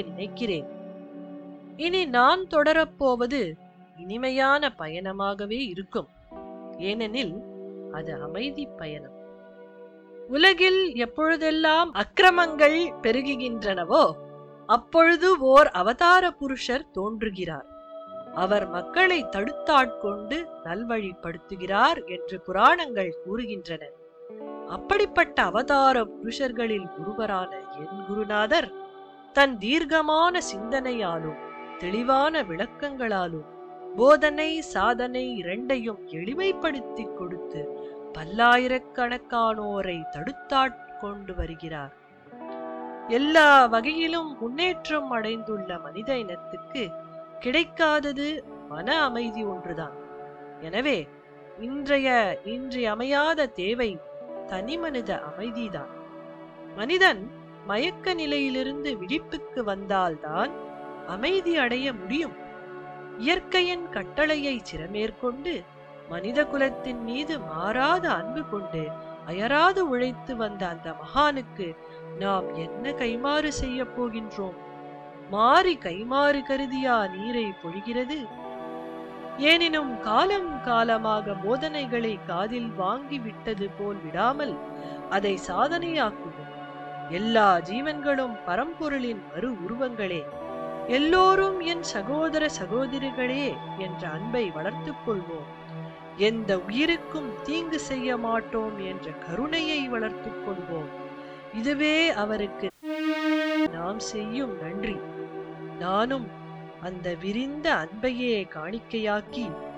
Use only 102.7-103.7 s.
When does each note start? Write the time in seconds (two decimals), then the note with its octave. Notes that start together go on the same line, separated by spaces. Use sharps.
102.81 D#4